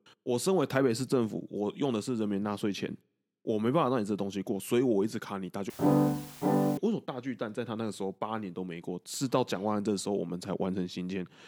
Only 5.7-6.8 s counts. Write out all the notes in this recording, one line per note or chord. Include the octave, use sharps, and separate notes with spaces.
D2 D3 G3 B3
D3 G3 B3 D4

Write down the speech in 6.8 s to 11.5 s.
为什么大巨蛋在他那个时候八年都没过？是到蒋万安这个时候我们才完成新建，